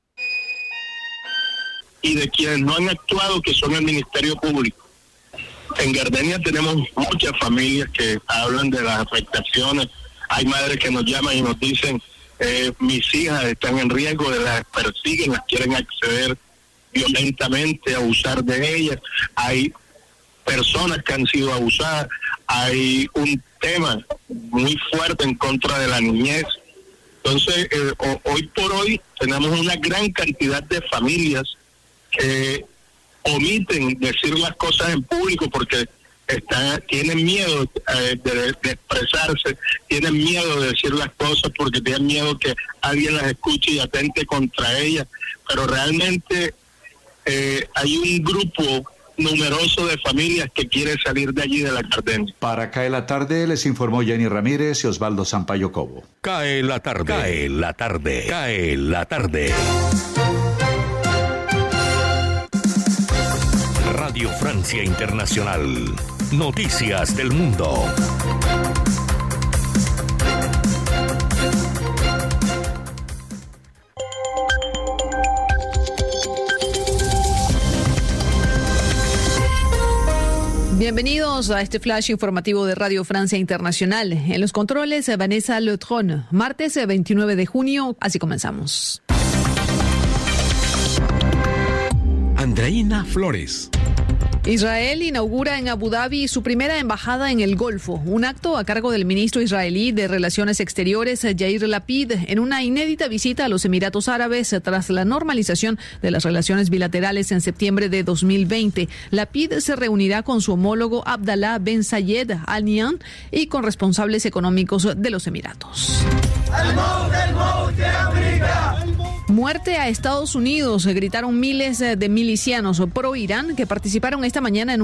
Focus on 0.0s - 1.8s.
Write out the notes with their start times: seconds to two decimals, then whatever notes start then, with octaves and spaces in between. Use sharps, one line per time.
0.18 D#7
0.72 A#5
1.25 G6